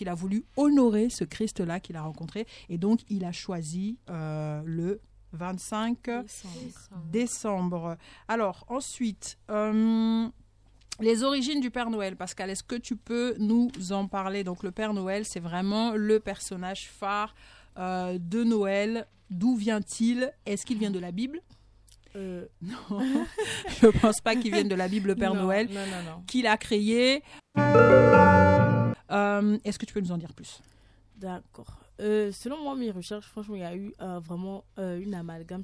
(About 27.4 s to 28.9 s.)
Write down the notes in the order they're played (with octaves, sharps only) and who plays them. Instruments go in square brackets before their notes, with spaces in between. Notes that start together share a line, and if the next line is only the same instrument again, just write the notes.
[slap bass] B2 G3 [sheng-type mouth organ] D4
[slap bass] D2 A#2 [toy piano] A#4 B4
[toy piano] G4 C5
[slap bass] F#2 F#3 G3 [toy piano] B4 A5
[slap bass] A#2 C#3 F3